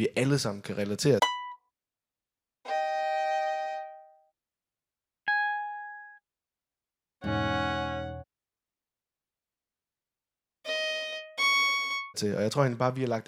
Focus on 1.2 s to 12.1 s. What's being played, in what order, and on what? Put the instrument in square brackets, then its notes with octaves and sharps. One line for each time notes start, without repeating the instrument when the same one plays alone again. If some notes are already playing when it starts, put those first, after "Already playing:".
[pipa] B5
[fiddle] D#5 G5
[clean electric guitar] G#5
[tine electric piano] E2 B2 [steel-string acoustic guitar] G#2 [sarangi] C#4 [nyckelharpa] F#5
[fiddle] D#5
C#6